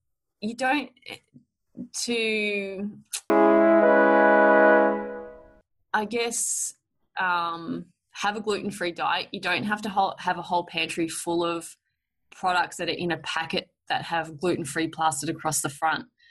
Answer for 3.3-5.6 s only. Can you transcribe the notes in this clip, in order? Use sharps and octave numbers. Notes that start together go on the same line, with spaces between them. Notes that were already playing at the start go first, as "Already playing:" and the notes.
Already playing: G#3 C#4 E4 G#4
G#3 C#4 E4 B4 D#5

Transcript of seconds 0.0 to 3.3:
you don't, to,